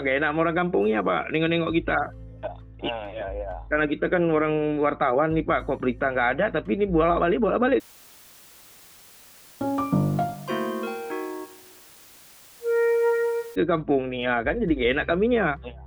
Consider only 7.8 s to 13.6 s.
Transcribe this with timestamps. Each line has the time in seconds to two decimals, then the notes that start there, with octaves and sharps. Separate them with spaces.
9.61 C#4
9.78 D6
9.92 G1
10.19 F5
10.48 A3 A#3 E4 F#4 C5 C6
10.83 A#4 G5
11.10 D#4 F#4
12.62 A#4